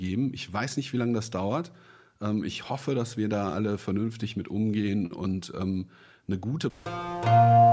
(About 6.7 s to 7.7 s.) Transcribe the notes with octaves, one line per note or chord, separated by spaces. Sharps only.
F3
A#2 F4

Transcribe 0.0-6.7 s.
geben. Ich weiß nicht, wie lange das dauert. Ähm, ich hoffe, dass wir da alle vernünftig mit umgehen und ähm, eine gute